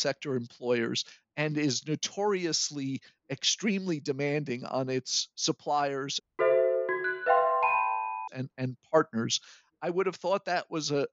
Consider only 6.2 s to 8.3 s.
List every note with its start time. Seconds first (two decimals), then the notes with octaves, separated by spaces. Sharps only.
6.39 F#4 A4 C5 E5
6.89 F#4 G#6
7.04 F#6
7.26 B4 E5 F5 G5 C6
7.62 G5 A5 B5 D#7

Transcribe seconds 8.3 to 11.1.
and, and partners. I would have thought that was a,